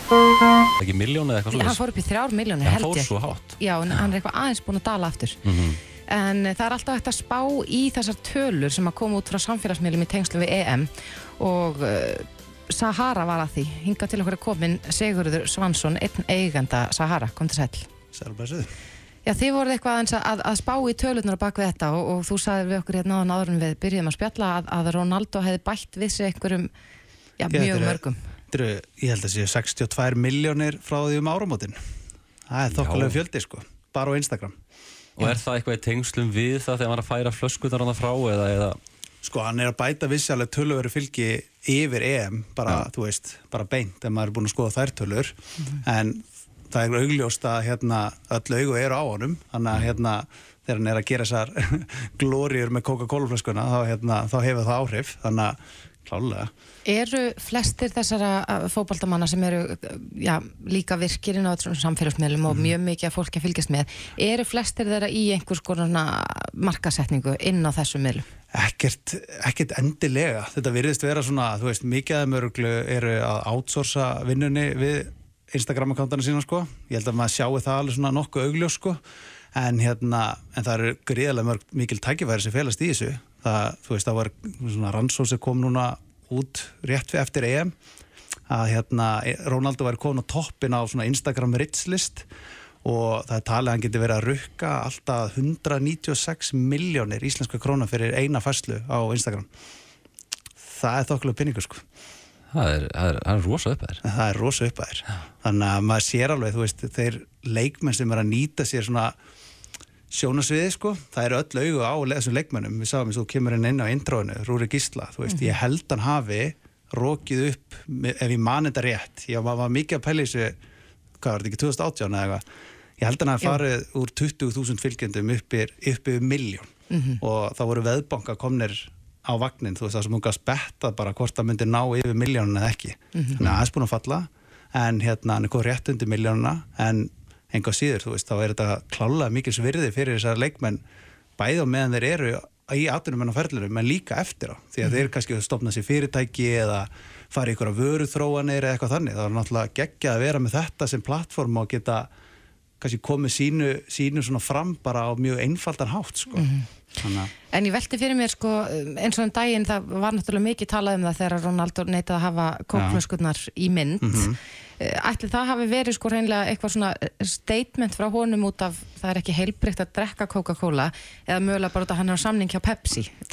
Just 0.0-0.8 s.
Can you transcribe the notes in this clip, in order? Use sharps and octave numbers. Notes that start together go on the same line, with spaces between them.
A#3 C6
A#3